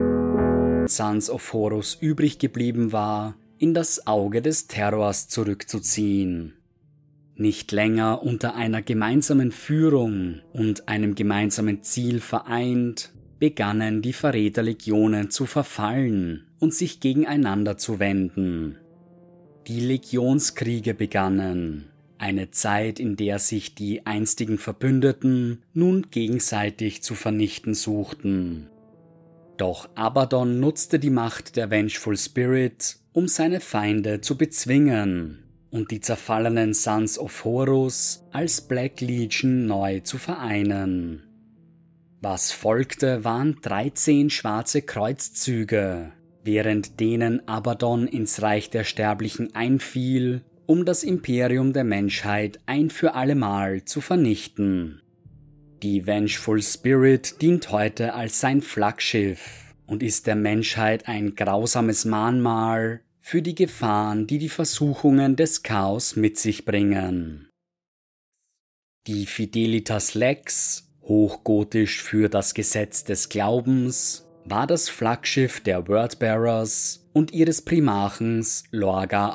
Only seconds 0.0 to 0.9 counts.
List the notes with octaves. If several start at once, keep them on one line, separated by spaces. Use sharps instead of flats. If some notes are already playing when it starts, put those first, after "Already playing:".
Already playing: E2 B2 G#3
E2 B2 G#3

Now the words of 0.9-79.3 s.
Sons of Horus übrig geblieben war, in das Auge des Terrors zurückzuziehen. Nicht länger unter einer gemeinsamen Führung und einem gemeinsamen Ziel vereint, begannen die Verräterlegionen zu verfallen und sich gegeneinander zu wenden. Die Legionskriege begannen, eine Zeit, in der sich die einstigen Verbündeten nun gegenseitig zu vernichten suchten. Doch Abaddon nutzte die Macht der Vengeful Spirit, um seine Feinde zu bezwingen und die zerfallenen Sons of Horus als Black Legion neu zu vereinen. Was folgte, waren 13 schwarze Kreuzzüge, während denen Abaddon ins Reich der Sterblichen einfiel, um das Imperium der Menschheit ein für allemal zu vernichten. Die Vengeful Spirit dient heute als sein Flaggschiff und ist der Menschheit ein grausames Mahnmal für die Gefahren, die die Versuchungen des Chaos mit sich bringen. Die Fidelitas Lex hochgotisch für das Gesetz des Glaubens, war das Flaggschiff der Wordbearers und ihres Primarchens Lorga